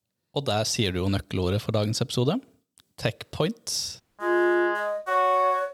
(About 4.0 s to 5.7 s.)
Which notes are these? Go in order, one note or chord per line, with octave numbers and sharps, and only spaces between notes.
G#3 F4
D#5
F#4 C#5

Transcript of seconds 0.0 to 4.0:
Og der sier du jo nøkkelordet for dagens episode. Techpoint.